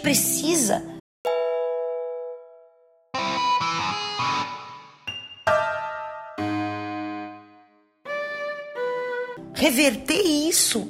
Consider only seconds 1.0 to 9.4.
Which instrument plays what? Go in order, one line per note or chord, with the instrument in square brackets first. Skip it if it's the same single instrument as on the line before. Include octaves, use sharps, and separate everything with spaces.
[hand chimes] B4 E5 G#5
[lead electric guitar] C4 E4
B4
E3
F#2
G#4
B2 D3
[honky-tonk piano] F7
D#5 E5 A5 D6 F6 G6
G#2
[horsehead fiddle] D5
B4